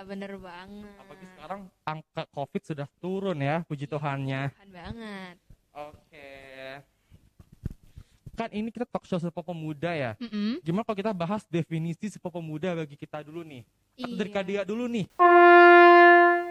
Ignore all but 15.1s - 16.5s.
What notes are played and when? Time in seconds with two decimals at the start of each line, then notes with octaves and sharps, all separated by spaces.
15.21 F4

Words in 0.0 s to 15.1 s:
bener banget. Apalagi sekarang angka COVID sudah turun ya, puji Tuhannya. Keren banget. Oke. Kan ini kita talk show Sumpah Pemuda ya. Mm-mm. Gimana kalau kita bahas definisi Sumpah Pemuda bagi kita dulu nih? Atau dari Iya. Kadia dulu nih.